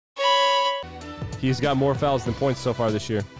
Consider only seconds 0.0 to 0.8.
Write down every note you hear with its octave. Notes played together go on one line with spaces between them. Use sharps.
C#5 B5